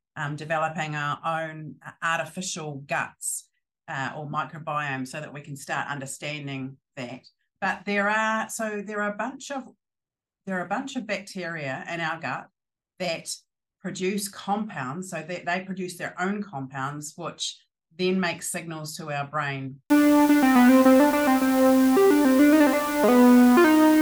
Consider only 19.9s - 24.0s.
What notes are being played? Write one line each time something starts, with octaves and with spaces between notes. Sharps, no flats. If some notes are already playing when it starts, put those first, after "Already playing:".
Already playing: D4
D4
C4
B3
C4
C4
D4
D4
C4
C4
G4
D4
C4
D4
D#4
D4
C4
D4
G#3
B3
F4
D#4